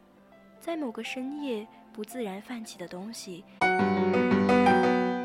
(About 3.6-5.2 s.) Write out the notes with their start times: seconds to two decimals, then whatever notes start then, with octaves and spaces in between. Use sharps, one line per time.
3.61 F#3 F#5
3.79 G2
3.96 F#3
4.13 B3
4.31 G2
4.49 B3
4.66 F#3 G5
4.83 B3